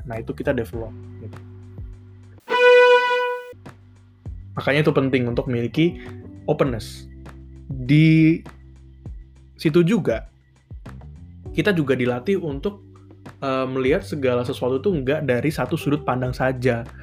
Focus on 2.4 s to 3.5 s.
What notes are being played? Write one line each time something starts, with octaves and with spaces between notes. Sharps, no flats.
B4